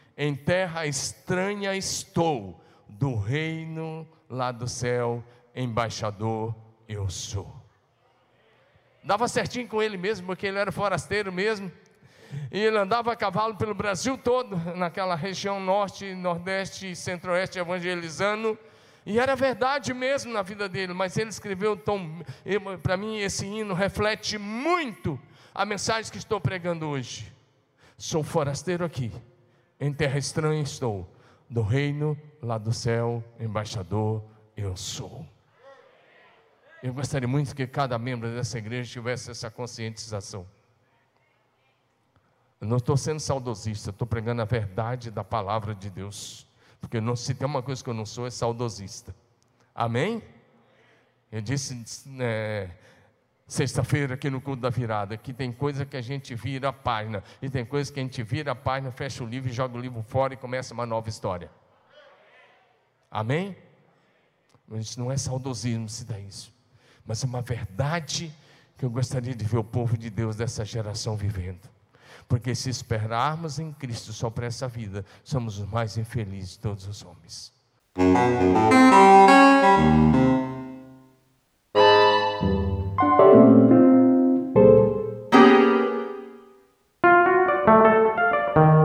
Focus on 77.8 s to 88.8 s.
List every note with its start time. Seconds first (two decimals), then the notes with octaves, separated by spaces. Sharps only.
77.98 F#2
78.15 B2
78.39 F#2
78.54 A2
78.71 C4
78.91 G3
79.28 C#4
79.62 G3
79.77 D#2
80.13 C3
81.75 G#2 A5 B5
82.41 E2 G2
82.98 D4 F#5 C6
83.19 G4 A4 C#5 D5 E5
83.32 A#2 A3 C4 C#4
83.71 C4 D#4 F4
84.55 C#2 A#2 G3 G#4 A4 C5
85.32 A#3 B3 C#4 G4 G#4
87.04 F4
87.26 F#4
87.48 D5
87.67 A3
87.85 A4
88.18 F5
88.33 D5
88.56 D#3